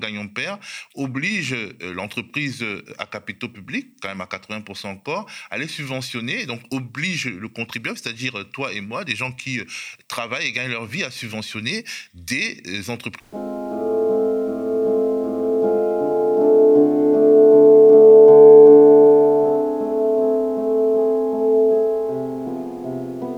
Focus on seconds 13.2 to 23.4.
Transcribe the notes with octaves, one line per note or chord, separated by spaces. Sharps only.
G#3 C4 F4
A2
G#3 C4 F4
A2
G#3 C4 F4
A2
G#3 C4 F4
D3
A3 D4
D3
A3 D4
D3
A3 D4
D3
A3 D4
A3
C4 G#4
A3
C4 G#4
A3
C4 G#4
A3
C4 G#4
C3
F3 B3
C3
B3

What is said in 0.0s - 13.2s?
gagne, on perd, oblige euh, l'entreprise à capitaux publics, quand même à 80% encore, à les subventionner, donc oblige le contribuable, c'est-à-dire toi et moi, des gens qui travaillent et gagnent leur vie, à subventionner des entreprises